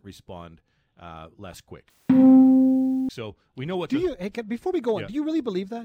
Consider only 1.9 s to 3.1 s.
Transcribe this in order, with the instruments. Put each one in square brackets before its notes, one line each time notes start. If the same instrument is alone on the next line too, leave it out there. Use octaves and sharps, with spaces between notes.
[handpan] C4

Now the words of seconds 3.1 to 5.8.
So we know what. Do the, you hey, can- before we go on? Yeah. Do you really believe that?